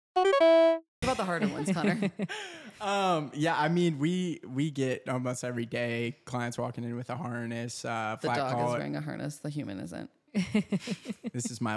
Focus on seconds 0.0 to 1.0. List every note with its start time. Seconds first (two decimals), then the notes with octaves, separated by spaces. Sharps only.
0.16 F#4
0.24 G4
0.32 C#5
0.40 E4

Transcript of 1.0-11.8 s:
about the harder ones, Connor. Um, yeah, I mean, we we get almost every day clients walking in with a harness, uh, The flat dog is wearing a harness. The human isn't. This is my